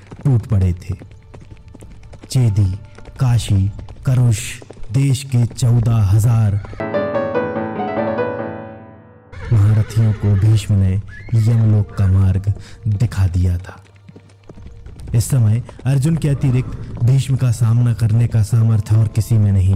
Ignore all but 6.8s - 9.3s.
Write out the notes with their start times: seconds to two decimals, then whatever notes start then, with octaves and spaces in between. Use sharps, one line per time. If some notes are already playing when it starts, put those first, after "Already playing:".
Already playing: A2 G#3 E5
6.94 G#3 D5
7.14 A2 C#5
7.35 A2 B4
7.56 A2
7.76 G#3 F#5
7.88 E5
7.97 A2 D5
8.07 C#5
8.18 A2 B4
8.39 A2